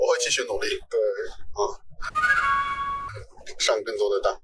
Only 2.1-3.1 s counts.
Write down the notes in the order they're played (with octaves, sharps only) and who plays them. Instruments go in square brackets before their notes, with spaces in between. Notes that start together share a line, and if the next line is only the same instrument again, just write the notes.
[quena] D#6
F#6
G#6
F6
C#6